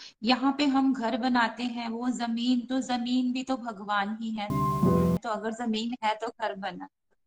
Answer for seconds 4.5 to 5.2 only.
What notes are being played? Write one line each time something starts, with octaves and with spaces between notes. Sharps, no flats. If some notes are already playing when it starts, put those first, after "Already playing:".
Already playing: D2 C3 G3 C6
F2 C3 G3 B3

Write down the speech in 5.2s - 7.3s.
तो अगर ज़मीन है तो घर बना।